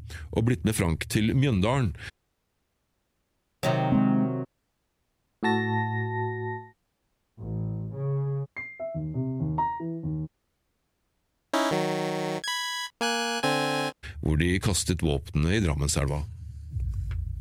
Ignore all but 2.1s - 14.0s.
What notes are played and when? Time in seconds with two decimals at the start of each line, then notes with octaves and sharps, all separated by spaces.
3.63 C3 D#3 F#3
3.92 G#3 C4
5.43 A2 F#4 A5 A#6
7.38 A1
7.94 C#3
8.57 C7
8.79 E5
8.94 D#2
9.14 C3
9.40 D#2
9.58 A#5
9.80 E3
10.03 D#2
11.53 C#4 D#4 E4
11.71 D#3 F#3
12.44 B5 G#6
13.01 A#3 G#5 F#6
13.43 D3 C4 G#5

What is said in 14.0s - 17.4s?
hvor de kastet våpnene i Drammenselva.